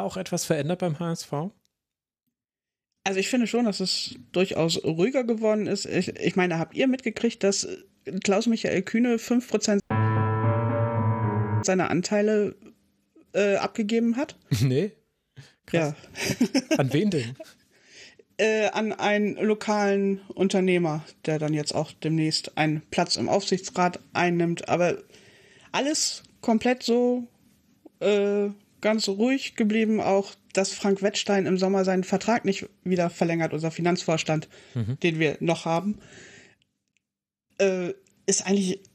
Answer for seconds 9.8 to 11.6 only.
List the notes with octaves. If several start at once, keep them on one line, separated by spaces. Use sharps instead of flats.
A2
A2
A#2
A#2
A2
G#2